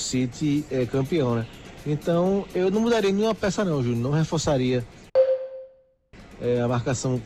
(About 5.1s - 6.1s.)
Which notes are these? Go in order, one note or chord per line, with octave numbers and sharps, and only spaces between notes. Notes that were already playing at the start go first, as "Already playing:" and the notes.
C5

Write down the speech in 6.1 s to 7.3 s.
é, a marcação